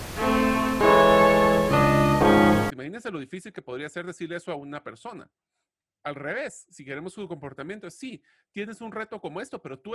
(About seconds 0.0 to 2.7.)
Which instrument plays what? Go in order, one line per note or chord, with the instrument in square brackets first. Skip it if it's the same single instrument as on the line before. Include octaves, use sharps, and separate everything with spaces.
[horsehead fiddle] A3 C4
[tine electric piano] E3 G#3 [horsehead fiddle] A4 C#5
[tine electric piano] C#2 D4 [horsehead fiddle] D#5
[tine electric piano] G#2 D#3 F3 [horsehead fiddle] C#4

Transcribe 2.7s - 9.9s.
Imagínense lo difícil que podría ser decirle eso a una persona. Al revés, si queremos su comportamiento, es sí, tienes un reto como esto, pero tú